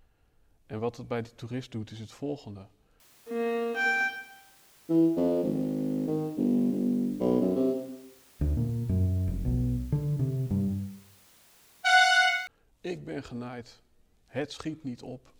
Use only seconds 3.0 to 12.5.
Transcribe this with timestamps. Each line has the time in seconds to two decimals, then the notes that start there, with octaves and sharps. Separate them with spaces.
3.28 A#3
3.76 G5
4.90 E3
5.16 F2
5.44 G#1
6.08 D#3
6.37 G1
6.72 G1
7.20 B1
7.41 F#2
7.56 C3
8.41 D2
8.57 A#2
8.89 F#2
9.27 F1
9.45 B1
9.92 D3
10.19 C3
10.51 G2
11.85 F5 F#5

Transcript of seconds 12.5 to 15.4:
Ik ben genaaid. Het schiet niet op.